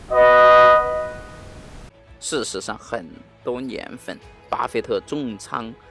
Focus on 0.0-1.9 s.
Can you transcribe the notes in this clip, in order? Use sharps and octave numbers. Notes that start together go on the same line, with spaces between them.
B3 F#4 B4 D#5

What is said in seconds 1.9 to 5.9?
事实上，很多年份，巴菲特重仓